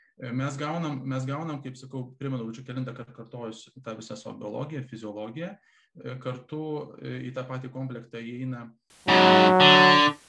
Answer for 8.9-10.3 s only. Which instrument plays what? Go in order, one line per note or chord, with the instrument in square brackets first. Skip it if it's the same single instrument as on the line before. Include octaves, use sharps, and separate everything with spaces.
[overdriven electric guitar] G#2 C#3 [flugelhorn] F#3
[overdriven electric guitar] D3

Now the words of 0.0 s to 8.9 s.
mes gaunam, mes gaunam, kaip sakau, primenu, čia kelintą kartą kartojus tą visą savo biologiją, fiziologiją, e, kartu į tą patį komplektą įeina